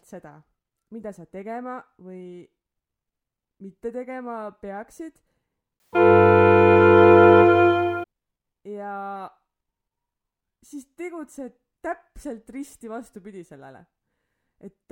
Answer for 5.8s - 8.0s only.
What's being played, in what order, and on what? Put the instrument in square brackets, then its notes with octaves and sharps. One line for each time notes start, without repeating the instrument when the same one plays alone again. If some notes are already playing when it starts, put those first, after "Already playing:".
[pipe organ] G2 A4 B4 [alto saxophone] F4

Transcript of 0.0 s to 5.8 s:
seda, mida sa tegema või mitte tegema peaksid